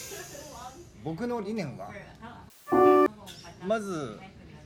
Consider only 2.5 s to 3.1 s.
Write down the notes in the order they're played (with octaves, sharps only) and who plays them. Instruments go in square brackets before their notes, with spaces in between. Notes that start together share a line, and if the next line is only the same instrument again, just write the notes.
[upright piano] D4 F#4 [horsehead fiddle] D5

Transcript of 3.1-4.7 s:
まず